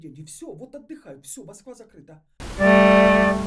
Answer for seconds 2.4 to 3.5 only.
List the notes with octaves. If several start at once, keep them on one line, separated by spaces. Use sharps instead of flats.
G3 A3 D5